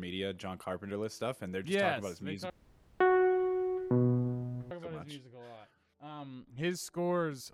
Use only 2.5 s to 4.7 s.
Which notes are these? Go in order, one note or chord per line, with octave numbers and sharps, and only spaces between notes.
F#4
B2